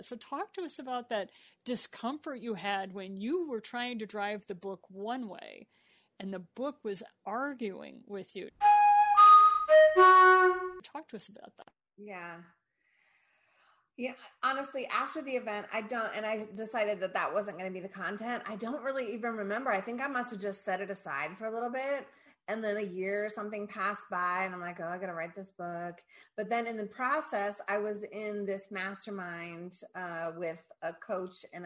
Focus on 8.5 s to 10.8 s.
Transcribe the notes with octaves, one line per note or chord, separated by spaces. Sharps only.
G#5
D#6
D#5
F#4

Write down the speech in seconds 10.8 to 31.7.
Talk to us about that. Yeah. Yeah, honestly, after the event, I don't, and I decided that that wasn't going to be the content. I don't really even remember. I think I must have just set it aside for a little bit and then a year or something passed by and i'm like oh i gotta write this book. But then in the process i was in this mastermind uh, with a coach and